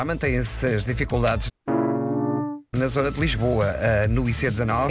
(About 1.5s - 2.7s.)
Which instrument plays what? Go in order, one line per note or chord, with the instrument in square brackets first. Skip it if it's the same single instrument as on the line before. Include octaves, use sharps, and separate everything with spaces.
[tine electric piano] A#2 C#3 [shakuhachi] E4
[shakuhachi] D4